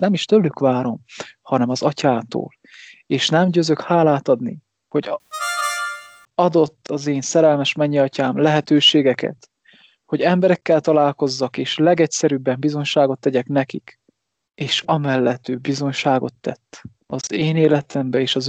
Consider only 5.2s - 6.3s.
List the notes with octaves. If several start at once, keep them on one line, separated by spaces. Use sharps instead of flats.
D#5
D5 F5
D#5
D5 F5